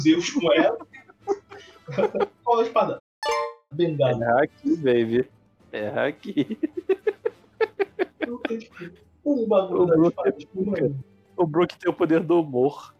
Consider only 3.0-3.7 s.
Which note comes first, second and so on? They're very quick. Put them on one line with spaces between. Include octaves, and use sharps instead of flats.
A5 D5 A#4 C6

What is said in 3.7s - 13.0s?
Bengala. É aqui, baby. É aqui. Não tem, tipo, um bagulho O da Brook é tipo. O Brook tem o poder do humor.